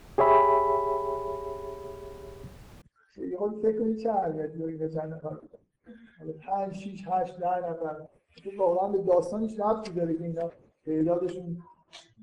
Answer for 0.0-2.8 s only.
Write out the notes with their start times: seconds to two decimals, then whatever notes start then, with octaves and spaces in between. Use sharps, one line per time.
0.18 G4 G#4 C#5 E5 B5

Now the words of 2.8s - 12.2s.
یه خود فکر کنید چه اهمیتی داره اینا چند نفر بودن. 5 6 8 10 نفر. واقعا به داستانش ربطی داره که اینا تعدادشون